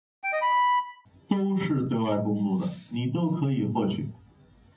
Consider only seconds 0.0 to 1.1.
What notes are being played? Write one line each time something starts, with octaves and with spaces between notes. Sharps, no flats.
G5
D#5
B5